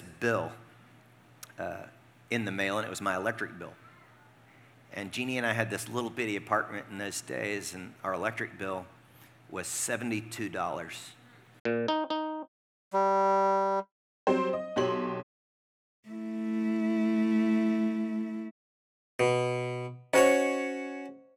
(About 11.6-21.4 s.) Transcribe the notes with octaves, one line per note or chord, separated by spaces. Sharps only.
A#2
D#4
D#4
G3
F#3 G3 C4 C5
D#5
B1 F#3 G4 C#5 C6 F#7
A3 E4
B2
C#4 F#4 C5 C#5 D#5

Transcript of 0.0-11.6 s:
bill uh, in the mail, and it was my electric bill. And Jeannie and I had this little bitty apartment in those days, and our electric bill was $72.